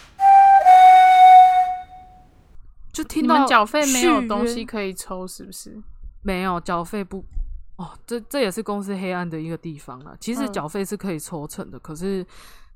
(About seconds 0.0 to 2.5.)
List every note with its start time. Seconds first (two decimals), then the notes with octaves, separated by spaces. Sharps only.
0.20 G5
0.60 D#5
0.64 F#5